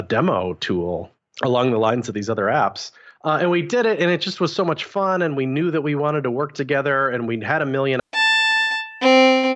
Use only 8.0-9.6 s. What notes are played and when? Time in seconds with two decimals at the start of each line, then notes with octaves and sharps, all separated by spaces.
8.14 A5
9.01 C4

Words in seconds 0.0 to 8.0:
demo tool along the lines of these other apps. Uh, and we did it, and it just was so much fun. And we knew that we wanted to work together, and we had a million